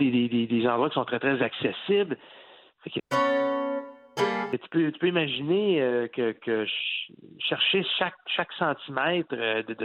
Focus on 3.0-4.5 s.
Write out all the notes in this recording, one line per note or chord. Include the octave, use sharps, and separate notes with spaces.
B3 C#4 A4 C#5
G3 A#3 G#4 A4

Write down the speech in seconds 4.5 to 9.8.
tu peux tu peux imaginer euh, que, que ch- chercher chaque chaque centimètre euh,